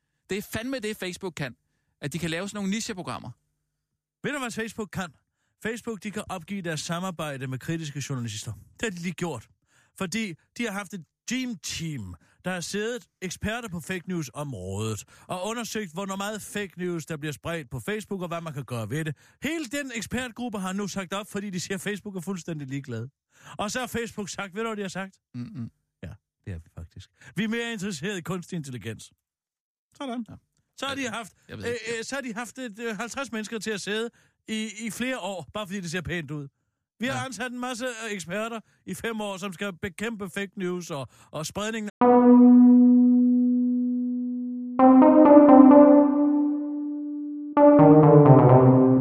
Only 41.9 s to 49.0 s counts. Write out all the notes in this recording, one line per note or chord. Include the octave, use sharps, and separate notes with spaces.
B3
C4
D#4
D4
C4
D4
D4
D#3
D3
C3
B2
C3